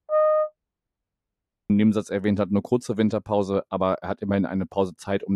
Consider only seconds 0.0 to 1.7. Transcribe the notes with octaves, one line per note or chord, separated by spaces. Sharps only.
D#5